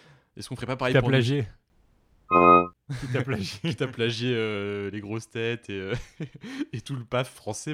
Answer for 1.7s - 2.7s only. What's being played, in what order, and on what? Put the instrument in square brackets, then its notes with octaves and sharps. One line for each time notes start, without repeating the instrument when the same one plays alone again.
[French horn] F2 [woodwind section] C6 D#6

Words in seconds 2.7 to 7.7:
Qui t'a plagié Qui t'a plagié euh, les grosses têtes et, euh, et tout le paf français.